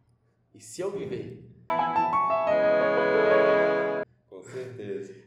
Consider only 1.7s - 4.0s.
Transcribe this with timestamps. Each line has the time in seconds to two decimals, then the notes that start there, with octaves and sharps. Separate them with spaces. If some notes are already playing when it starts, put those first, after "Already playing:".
Already playing: E3 B3 E4 A5 B5
1.79 G#5
1.96 A5
2.13 C#6
2.30 E5
2.46 C#3 E3 G#3 B3 E4 D#5
2.63 D#5
2.81 C#5
2.97 B4
3.14 A4
3.25 D#5
3.31 C#5
3.48 D#5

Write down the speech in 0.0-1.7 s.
E se eu viver?